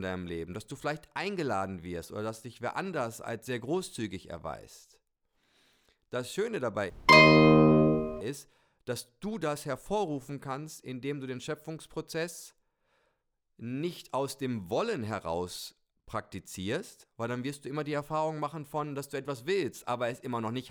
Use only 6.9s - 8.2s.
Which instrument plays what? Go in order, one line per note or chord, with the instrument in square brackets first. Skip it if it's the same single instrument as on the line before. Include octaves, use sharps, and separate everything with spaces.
[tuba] D#2 [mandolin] D#5 C6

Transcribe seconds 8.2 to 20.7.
ist, dass du das hervorrufen kannst, indem du den Schöpfungsprozess nicht aus dem Wollen heraus praktizierst, weil dann wirst du immer die Erfahrung machen von, dass du etwas willst, aber es immer noch nicht